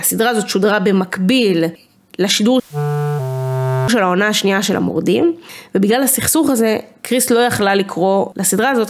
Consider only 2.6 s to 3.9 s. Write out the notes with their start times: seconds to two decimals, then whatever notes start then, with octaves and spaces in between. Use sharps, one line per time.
2.73 D3
3.19 C3